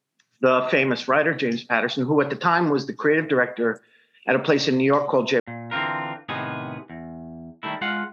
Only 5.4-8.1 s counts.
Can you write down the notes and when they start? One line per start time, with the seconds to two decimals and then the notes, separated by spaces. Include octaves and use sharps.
5.47 A#2
5.71 D3 E3 C4 F4 A#4
6.29 A2 C3 D#3 B3 G#4
6.90 E2
7.63 D#3 G3 A3 E4
7.81 G#3 F4 F5 F#5